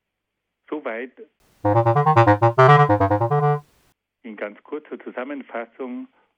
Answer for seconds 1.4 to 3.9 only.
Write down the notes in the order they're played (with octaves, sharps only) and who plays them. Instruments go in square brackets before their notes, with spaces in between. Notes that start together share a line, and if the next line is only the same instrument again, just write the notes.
[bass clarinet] G#2
A#2
A#2
D3
D#3
A#2
G#2
A#2
C3
D3
D3
G#2
G2
G#2
A#2
D3
D3